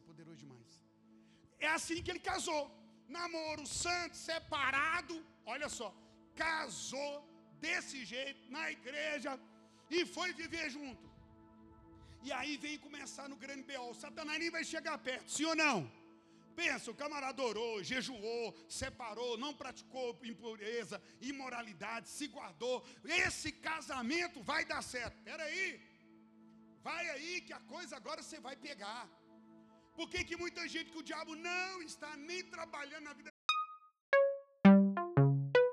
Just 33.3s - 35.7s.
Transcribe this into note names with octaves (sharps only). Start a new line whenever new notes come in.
D#6
C#5
G3
F4
C#3
B4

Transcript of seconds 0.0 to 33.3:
é poderoso demais. É assim que ele casou. Namoro santo, separado, olha só, casou desse jeito na igreja e foi viver junto. E aí vem começar no grande B.O. Satanás nem vai chegar perto, sim ou não? Pensa, o camarada orou, jejuou, separou, não praticou impureza, imoralidade, se guardou. Esse casamento vai dar certo. Espera aí. Vai aí que a coisa agora você vai pegar. Por que, que muita gente que o diabo não está nem trabalhando na vida